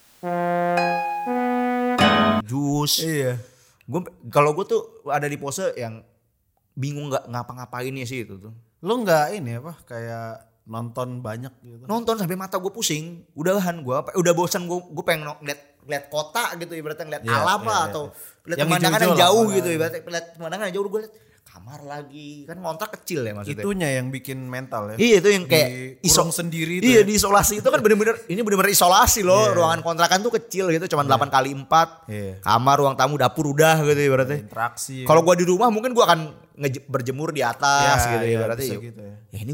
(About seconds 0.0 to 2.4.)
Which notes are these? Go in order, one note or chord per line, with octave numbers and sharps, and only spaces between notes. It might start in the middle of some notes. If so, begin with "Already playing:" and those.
F3
G#5
B3
E2 G2 G#3 A3 F#5 D#6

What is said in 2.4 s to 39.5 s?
jus. Iya. Gue kalau gue tuh ada di pose yang bingung nggak ngapa-ngapainnya sih itu tuh. Lo nggak ini apa kayak nonton banyak gitu. nonton sampai mata gue pusing udahan gue udah bosan gue gue pengen ngeliat ngeliat kota gitu ibaratnya ngeliat Iya, alam iya, lah iya. atau lihat Yang pemandangan yang lah, jauh pemandangan. gitu ibaratnya lihat pemandangan yang jauh gue liat kamar lagi kan kontrak kecil ya maksudnya Itunya yang bikin mental ya. iya itu yang kayak Dikurung sendiri itu iya ya. di isolasi itu kan bener-bener ini bener-bener isolasi loh Iya. ruangan kontrakan tuh kecil gitu cuma 8 kali 4 Iya. kamar ruang tamu dapur udah gitu ibaratnya Interaksi. kalau gue di rumah mungkin gue akan berjemur di atas Ya, gitu ya, ibaratnya ya. gitu ya. ya ini